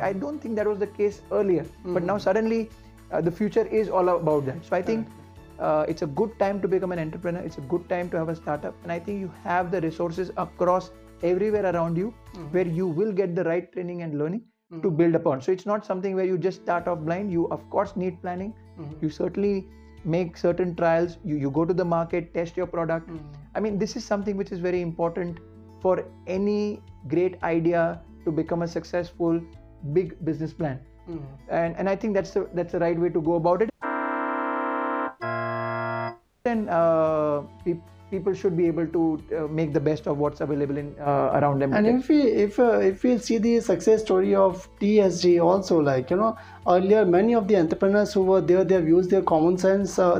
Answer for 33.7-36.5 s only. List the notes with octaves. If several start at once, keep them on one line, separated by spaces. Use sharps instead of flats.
C4 D4 E4 A#4 C5
A#2 A#3 F4 E5 G#6